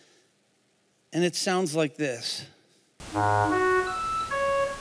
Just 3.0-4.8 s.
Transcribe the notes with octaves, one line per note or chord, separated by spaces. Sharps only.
G#2
F#4
E6
C#5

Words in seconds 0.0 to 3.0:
And it sounds like this